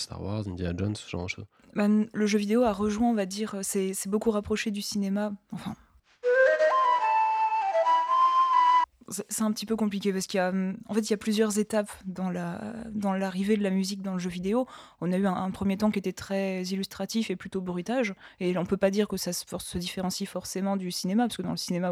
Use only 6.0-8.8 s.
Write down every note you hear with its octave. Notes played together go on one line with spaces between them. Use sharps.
B4
C5
D#5
D#5
C6
B5
A5
G5
E5
B5
C6
B5